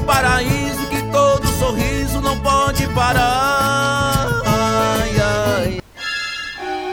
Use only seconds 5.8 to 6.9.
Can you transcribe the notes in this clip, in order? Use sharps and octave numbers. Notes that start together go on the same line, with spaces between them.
E6 F6 G#6 A6 C7
D#4 F#4 G5 G#5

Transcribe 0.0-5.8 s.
paraíso que todo sorriso não pode parar. Ai, ai,